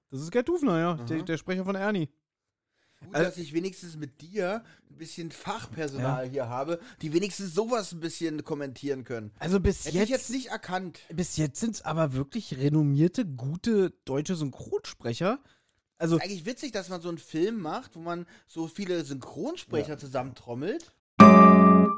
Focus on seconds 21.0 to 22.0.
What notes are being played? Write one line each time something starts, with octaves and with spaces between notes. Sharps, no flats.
F#2 G#3 D6